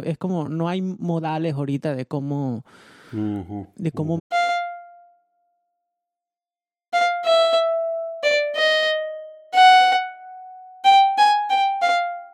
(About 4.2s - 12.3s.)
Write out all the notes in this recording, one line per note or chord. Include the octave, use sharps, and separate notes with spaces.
F5
F5
E5
D5
D#5
F#5
G5
G#5
G5
F5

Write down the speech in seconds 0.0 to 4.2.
Es como no hay modales ahorita de cómo, uh -huh, de cómo uh -huh.